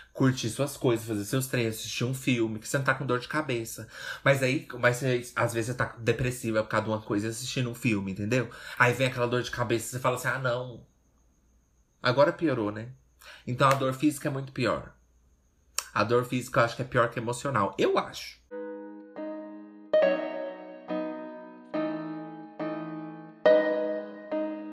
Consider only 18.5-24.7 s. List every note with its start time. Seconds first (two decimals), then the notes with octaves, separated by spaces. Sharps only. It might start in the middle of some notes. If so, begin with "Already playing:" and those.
Already playing: G#3 D#4 B4
19.16 G#3 D#4
19.93 D#5
20.02 F#3 B3 D#4 C#5 E5
20.88 F#3 B3 D#4
21.74 E3 A3 D#4
22.59 E3 A3 D#4
23.46 G#3 D#4 B4 D#5
24.31 G#3 D#4